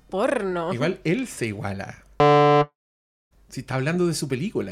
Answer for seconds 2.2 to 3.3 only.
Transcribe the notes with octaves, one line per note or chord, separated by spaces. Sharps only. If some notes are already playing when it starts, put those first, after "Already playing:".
Already playing: D3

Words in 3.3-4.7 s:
Si está hablando de su película.